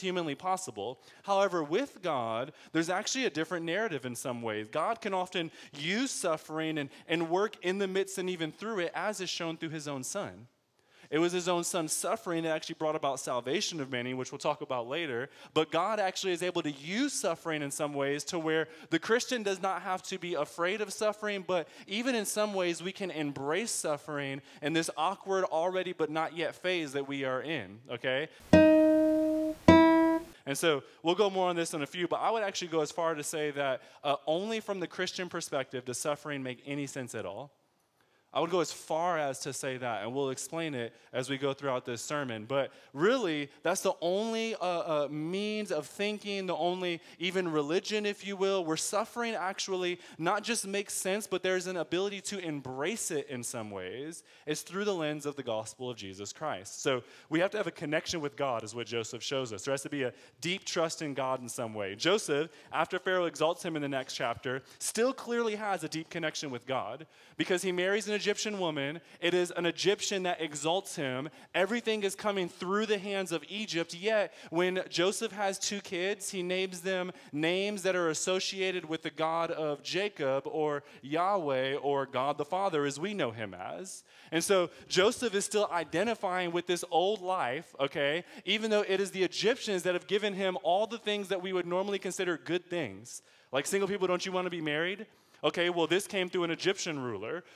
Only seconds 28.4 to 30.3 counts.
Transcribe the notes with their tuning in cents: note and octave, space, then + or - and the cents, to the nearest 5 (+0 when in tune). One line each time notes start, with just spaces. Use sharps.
D#4 +5
E4 -20